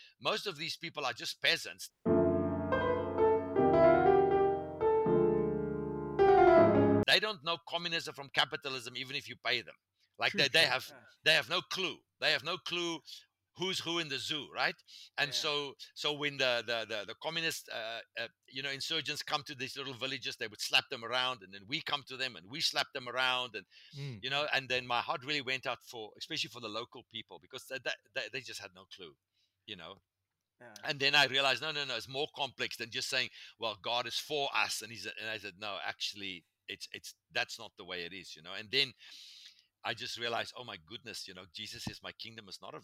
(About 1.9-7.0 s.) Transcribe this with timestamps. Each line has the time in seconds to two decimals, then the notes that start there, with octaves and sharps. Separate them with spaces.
2.05 F#2 D3 F3 A3
2.72 C5
2.81 B4
3.18 A4
3.56 F2 C3 D#3 G4
3.73 E4
3.84 F4
3.95 F#4
4.06 G4
4.31 G4
4.81 A4
5.06 D2 D3 F3 G#3
6.19 G4
6.28 F#4
6.37 F4
6.47 E4
6.56 A1 G#2 F3 G#3 D#4
6.75 C#4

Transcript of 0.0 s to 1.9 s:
most of these people are just peasants.